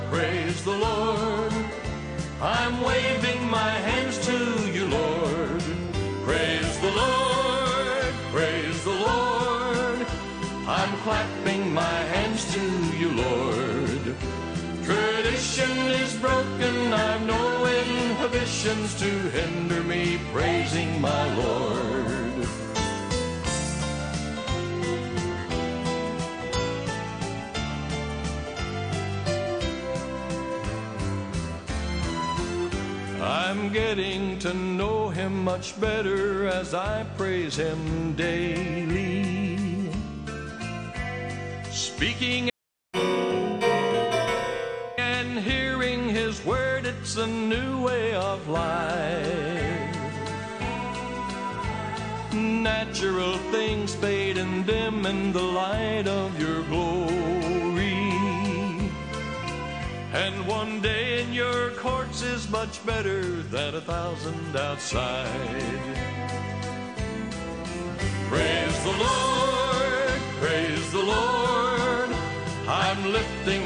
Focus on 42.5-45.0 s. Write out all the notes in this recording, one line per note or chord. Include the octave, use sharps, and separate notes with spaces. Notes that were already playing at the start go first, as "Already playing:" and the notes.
F3 F#3 A#3 B3 C#4 D4
G#2
C#3 G3 A#3 D#4 F4 A#4
A#2 D#4
C4 E4 G4 D5
A#3 C4 B4 C#5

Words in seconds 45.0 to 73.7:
and hearing his word, it's a new way of life. Natural things fade and dim in the light of your glory. And one day in your courts is much better than a thousand outside. Praise the Lord, praise the Lord. I'm lifting